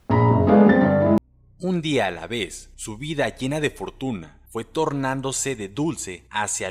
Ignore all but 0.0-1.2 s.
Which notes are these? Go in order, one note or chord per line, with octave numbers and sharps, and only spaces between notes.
A#1 G#4 A#5 B5
F#1
G#3 A3 B3 D4 G#4 F5
G3 C4 A6
G2 D3 D5
G#3 E4